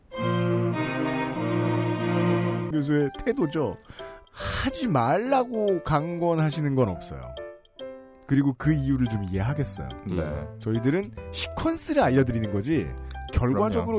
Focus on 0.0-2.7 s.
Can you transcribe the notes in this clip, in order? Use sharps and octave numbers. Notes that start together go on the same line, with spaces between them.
A#2 F3 C5
C3 D#3 D#4
D#4
A#2 F3 D#4
A#2 F3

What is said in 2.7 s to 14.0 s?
교수의 태도죠. 하지 말라고 강권하시는 건 없어요. 그리고 그 이유를 좀 이해하겠어요. 네. 저희들은 시퀀스를 알려드리는 거지 결과적으로